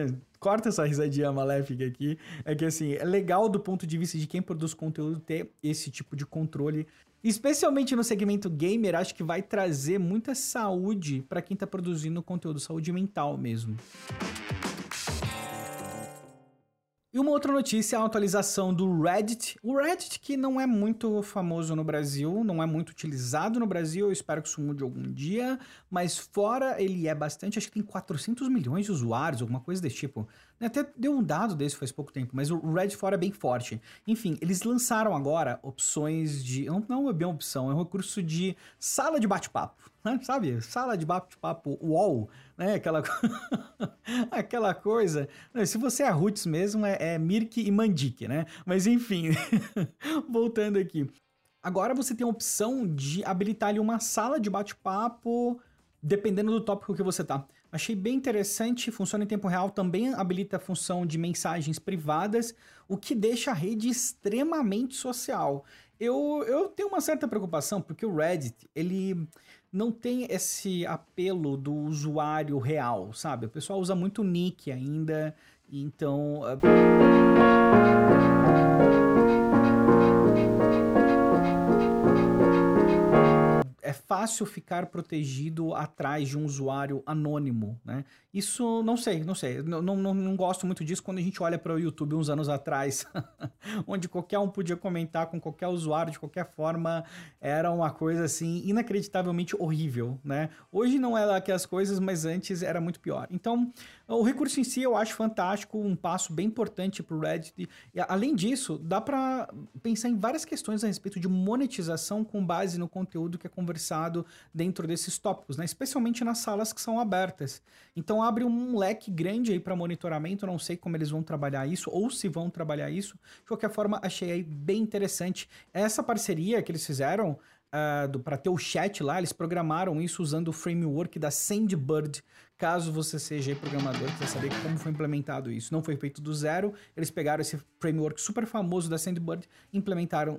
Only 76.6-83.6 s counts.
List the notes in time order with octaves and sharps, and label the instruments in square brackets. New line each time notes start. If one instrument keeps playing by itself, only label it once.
[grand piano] F3 A#3 D#4 G#4
F3 A#3 C#4
A#3 F4 C#5
A#2 G#3 F4
A#2 F3 C#4
D#3 C#4 F4
G#3 C#4 A#4 C#5
A#3 F4 A#4
A#2 A#3 C#4 A#4
A#2 F3 A#3 C#4
A#2 G#3 D#4
A#3 D#4 G#4 C#5
A#3 C#4 F4 C#5
F3 C#4 F4
A#3 F4 G#4
A#2 F3 C#4 G#4 C#5
F3 C#4 A#4 C#5
F3 G#3 D#4
D#3 A#3 F4 G#4 C#5